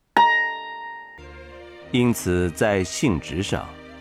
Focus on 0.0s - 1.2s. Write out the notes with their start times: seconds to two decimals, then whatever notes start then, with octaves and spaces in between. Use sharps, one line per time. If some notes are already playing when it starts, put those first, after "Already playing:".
0.16 A#5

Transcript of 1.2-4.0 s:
因此在性质上，